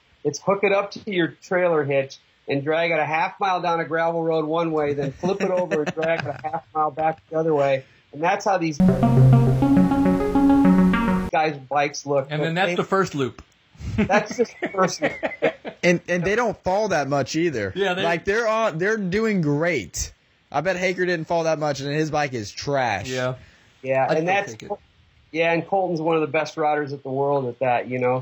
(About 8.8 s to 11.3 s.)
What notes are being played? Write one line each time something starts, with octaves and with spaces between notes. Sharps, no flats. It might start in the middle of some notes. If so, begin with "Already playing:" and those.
Already playing: F#3
C3
A#3
C3
A#3
C3
C#4
F#3
C#4
F#3
G#4
C#4
C#4
F#3
F#3
A#3
F#3